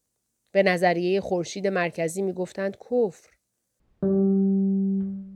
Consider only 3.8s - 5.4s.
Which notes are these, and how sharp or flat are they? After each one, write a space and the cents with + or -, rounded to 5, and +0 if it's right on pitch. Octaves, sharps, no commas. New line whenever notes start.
G3 -15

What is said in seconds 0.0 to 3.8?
به نظریه خورشید مرکزی می گفتند کفر.